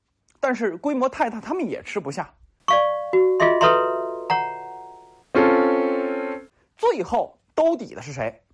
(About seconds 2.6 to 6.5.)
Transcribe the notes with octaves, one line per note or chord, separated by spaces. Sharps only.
D5 F5 C#6
F#4
F4 G#4 D#5 E5 C6
A4 B4 C#5 E5 A#5 C6
C#5 F#5 A#5
C4 C#4 F4 A4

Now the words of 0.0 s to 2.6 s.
但是规模太大，他们也吃不下。